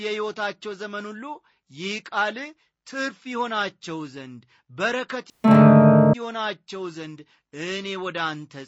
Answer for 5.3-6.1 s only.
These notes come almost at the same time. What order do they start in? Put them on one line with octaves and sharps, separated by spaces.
A3 D3 G#2 D#3